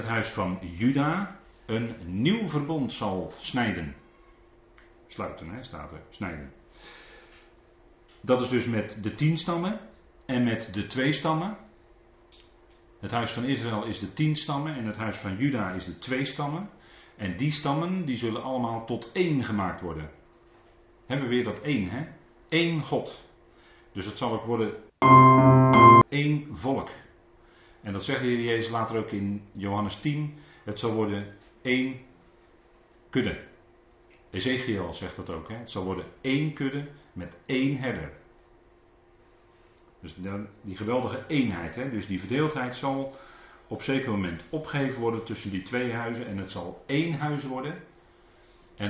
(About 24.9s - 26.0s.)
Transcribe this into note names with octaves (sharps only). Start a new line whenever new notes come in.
C3 C6
C3
A#2 C6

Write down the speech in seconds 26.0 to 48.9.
één volk. En dat zegt de Heer Jezus later ook in Johannes 10. Het zal worden één kudde. Ezekiel zegt dat ook. Hè? Het zal worden één kudde met één herder. Dus die geweldige eenheid. Hè? Dus die verdeeldheid zal op zeker moment opgeheven worden tussen die twee huizen. En het zal één huis worden. En